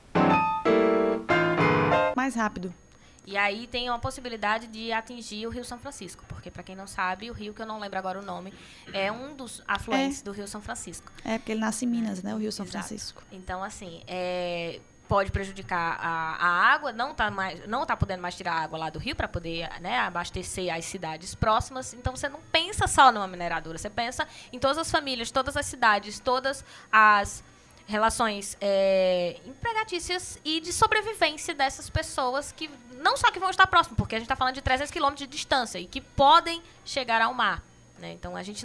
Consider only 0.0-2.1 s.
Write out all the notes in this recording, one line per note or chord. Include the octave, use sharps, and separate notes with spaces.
G2 E3 F#3 G#3 C4 D4
A5 D#6 D#7
G3 A3 A#3 E4
A1 D#4 F4 F5 G6
G1 E2 A#2 G#4 B4 C7
C5 D#5 F5 A5